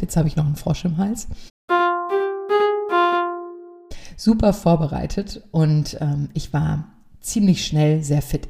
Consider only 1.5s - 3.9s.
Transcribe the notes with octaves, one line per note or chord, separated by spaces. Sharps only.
F4
G4
G#4
F4